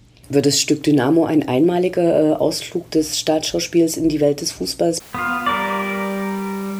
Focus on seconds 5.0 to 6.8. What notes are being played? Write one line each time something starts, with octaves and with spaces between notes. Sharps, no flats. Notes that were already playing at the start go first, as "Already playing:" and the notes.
B3 F4
G3 A#4 B4 D5